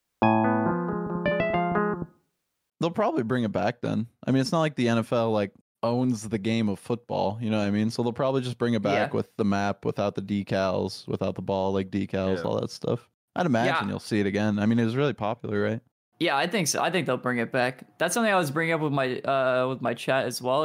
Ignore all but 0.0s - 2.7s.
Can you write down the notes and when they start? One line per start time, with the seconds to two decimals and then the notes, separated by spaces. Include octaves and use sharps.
0.22 A2 G#5
0.44 B3
0.66 F3
0.88 G#3
1.10 F3
1.26 D5
1.31 G#3
1.40 E5
1.54 F3 F5
1.75 G#3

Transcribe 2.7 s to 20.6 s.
They'll probably bring it back then. I mean, it's not like the NFL like owns the game of football, you know what I mean? So they'll probably just bring it back Yeah. with the map, without the decals, without the ball like decals, Yeah. all that stuff. I'd imagine Yeah. you'll see it again. I mean, it was really popular, right? Yeah, I think so. I think they'll bring it back. That's something I was bringing up with my uh with my chat as well.